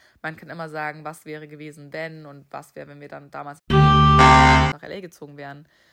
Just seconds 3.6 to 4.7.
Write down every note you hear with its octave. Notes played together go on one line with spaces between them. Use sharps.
D2 G4
C3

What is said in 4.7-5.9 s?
nach LA gezogen wären.